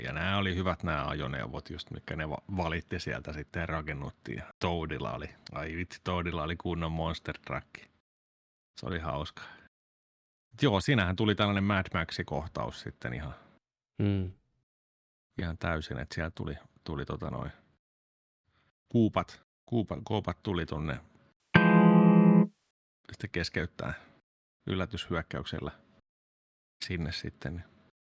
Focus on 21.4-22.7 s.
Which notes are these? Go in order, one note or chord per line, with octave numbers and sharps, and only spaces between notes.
E3 F3 G#3 G6